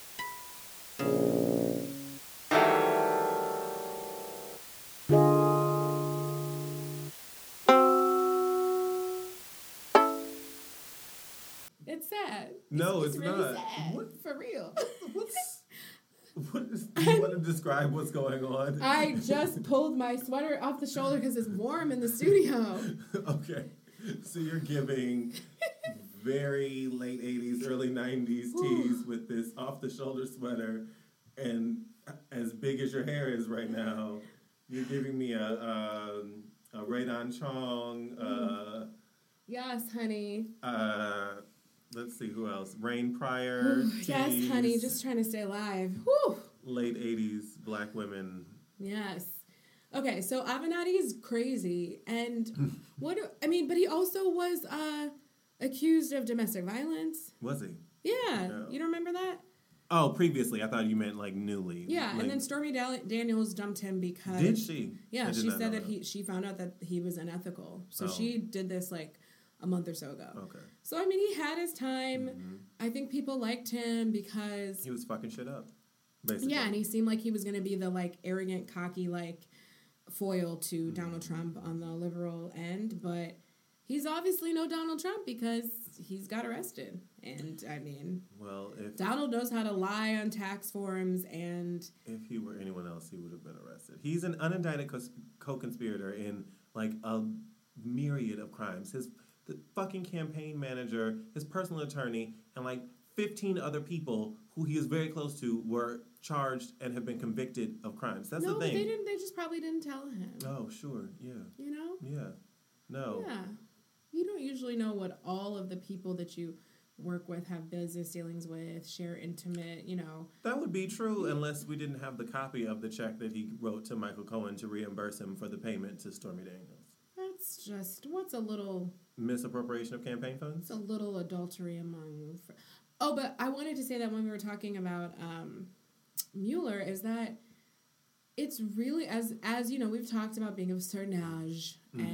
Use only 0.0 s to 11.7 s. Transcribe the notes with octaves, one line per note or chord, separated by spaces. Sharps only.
B5
A#1 C#3
D#3 E3 F#3 G3 A3
D3 F4 G#4 D#5
C4 F#4 E6
C#4 E4 A4